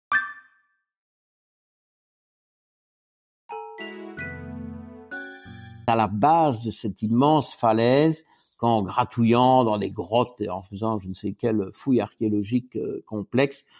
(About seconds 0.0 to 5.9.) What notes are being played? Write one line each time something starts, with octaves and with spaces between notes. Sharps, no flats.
D6 G6 A6
A4 G#5 A#5
G#3 E4 F#4 B6 F7
F2 C3 D#3 A3 B3 F#6 B6 D#7
C#4 F#4 G5 F#6 G#6 A6
F#2 A#2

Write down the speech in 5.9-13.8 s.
à la base de cette immense falaise qu'en gratouillant dans des grottes et en faisant je ne sais quelle fouille archéologique euh, complexe,